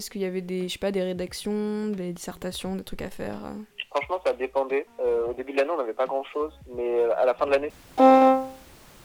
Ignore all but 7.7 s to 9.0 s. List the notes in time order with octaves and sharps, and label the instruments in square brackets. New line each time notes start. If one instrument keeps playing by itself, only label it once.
[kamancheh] C4